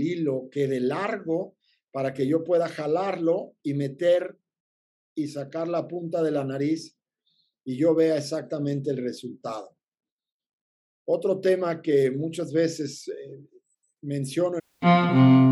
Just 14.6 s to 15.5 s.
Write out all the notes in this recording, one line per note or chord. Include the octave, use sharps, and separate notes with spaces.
F3
C3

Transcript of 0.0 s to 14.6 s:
hilo quede largo para que yo pueda jalarlo y meter y sacar la punta de la nariz y yo vea exactamente el resultado. Otro tema que muchas veces eh, menciono